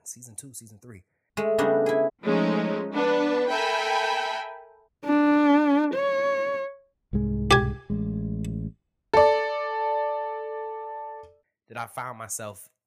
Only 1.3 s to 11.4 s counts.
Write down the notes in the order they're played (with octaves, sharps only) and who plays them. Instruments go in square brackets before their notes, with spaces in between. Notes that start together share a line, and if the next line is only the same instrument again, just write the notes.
[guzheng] G#3 A3
C#3 G3 A3 B3 D4 D#4
E4 G#4
[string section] F3 G#3 A3 C#4 D#4
B3 D4 B4
A4 A#4 E5 G5 G#5 B5
[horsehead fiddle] D4
C#5
[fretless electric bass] C2 G#2 G#3
[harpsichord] G4 G#5
[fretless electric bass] A1 G#3
[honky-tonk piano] A4 D5